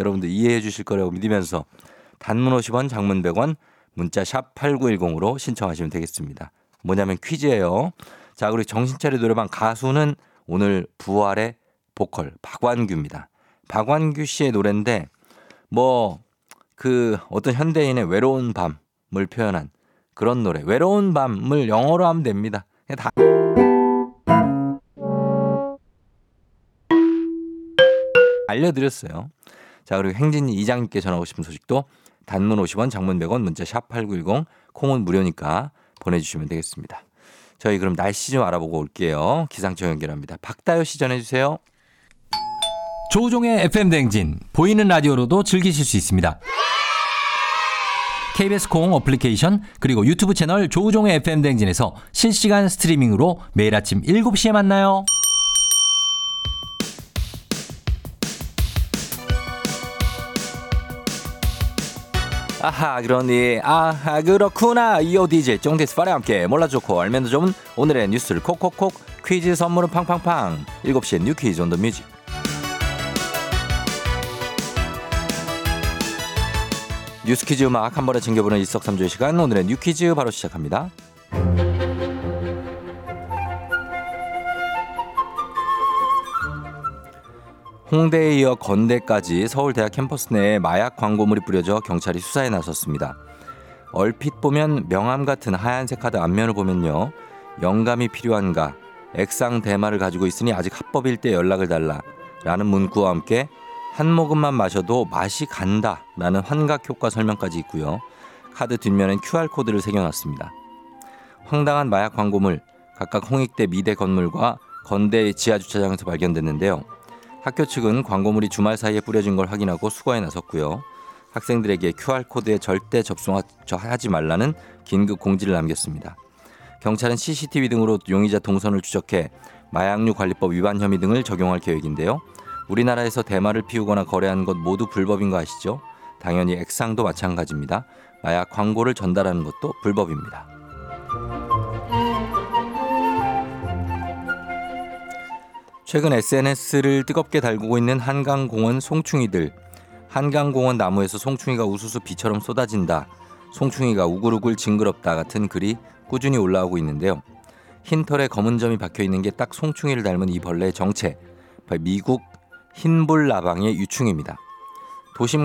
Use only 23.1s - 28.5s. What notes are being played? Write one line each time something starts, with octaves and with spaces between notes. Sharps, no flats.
E3 F4 G4 A#4
B3 G4 F#5 A5
A2 E3 F5
C#3
C#3 G3 A3 C#4
E4
C5
B4